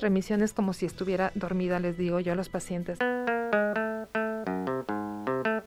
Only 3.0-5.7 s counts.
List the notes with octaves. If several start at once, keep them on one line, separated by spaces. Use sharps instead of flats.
B3
A#3
G#3
A3
A3
F#2
C3
G#2
C3
A3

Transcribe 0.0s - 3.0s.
Remisión es como si estuviera dormida, les digo yo a los pacientes.